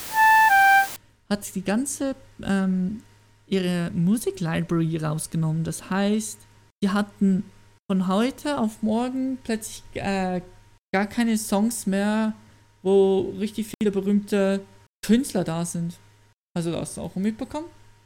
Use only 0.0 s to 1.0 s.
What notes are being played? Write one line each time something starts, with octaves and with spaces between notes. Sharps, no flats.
A5
G5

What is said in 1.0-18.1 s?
hat die ganze ähm, ihre Musiklibrary rausgenommen. Das heißt, die hatten von heute auf morgen plötzlich äh, gar keine Songs mehr, wo richtig viele berühmte Künstler da sind. Also hast du auch mitbekommen?